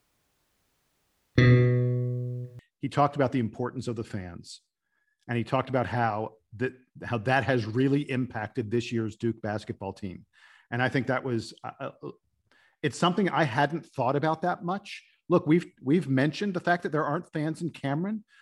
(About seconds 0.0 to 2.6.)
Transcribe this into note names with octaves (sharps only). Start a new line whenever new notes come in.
B2